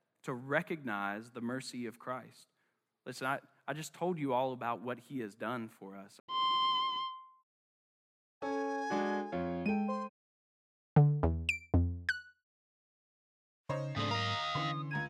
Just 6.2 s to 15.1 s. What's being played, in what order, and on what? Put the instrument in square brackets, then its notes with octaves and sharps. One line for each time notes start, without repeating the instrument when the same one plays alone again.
[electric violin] C6
[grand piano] C#4 [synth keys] A4 [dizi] G#5
[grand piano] G#3 D4 F#4
F2 F4 C#5
[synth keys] G#3 A4 [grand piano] G5 D#7
[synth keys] C5 [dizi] C6
[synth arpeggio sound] D3
E2
D7
F2
F#6
[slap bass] C#3 [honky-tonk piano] D#4 C5 C#5
[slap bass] G#2 F#3 A#3 [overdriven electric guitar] C#3 C4 [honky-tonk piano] A3 D4 [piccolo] D#6
[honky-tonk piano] A#4 F7 [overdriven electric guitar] D#5 F5
[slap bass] D3 C#4 [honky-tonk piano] E3 C6
[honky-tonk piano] C#2 A#5 D#7 [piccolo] G#6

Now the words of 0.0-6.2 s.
to recognize the mercy of Christ. Listen, I, I just told you all about what he has done for us.